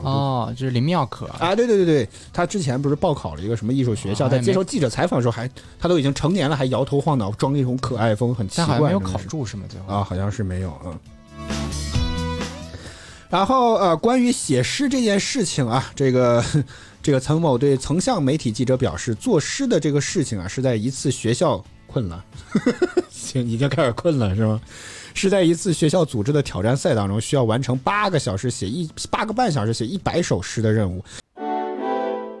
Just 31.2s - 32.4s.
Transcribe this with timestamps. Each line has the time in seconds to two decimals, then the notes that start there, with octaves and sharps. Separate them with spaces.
31.38 A3 D4 F#4
31.76 A3 C4 E4 G4 B4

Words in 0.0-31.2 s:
哦，就是林妙可，啊，对对对对，她之前不是报考了一个什么艺术学校，在接受记者采访的时候还，她都已经成年了，还摇头晃脑，装一种可爱风，很奇怪。但好像没有考住是吗？最后啊，好像是没有嗯。然后呃，关于写诗这件事情啊，这个这个曾某对曾向媒体记者表示，作诗的这个事情啊，是在一次学校困了，行，已经开始困了是吗？是在一次学校组织的挑战赛当中，需要完成八个小时写一八个半小时写一百首诗的任务。